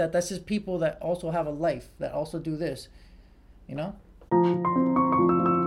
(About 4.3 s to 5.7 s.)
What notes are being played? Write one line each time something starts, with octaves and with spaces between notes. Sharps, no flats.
F3 A#5
F3
C6
C4
C4 C#6
C#6
F3
E6
F3
E6